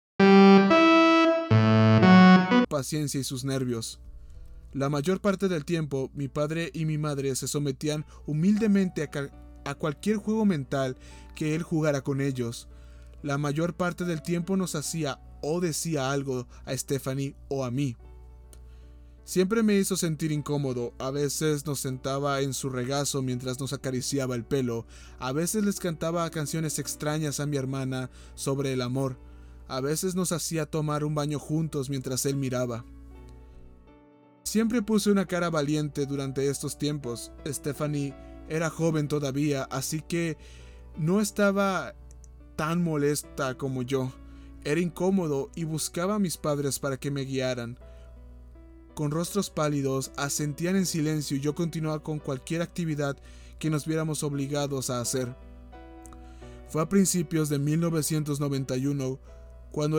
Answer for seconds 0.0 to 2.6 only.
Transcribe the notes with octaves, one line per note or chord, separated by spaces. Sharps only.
G3
E4
A2
F#3
B3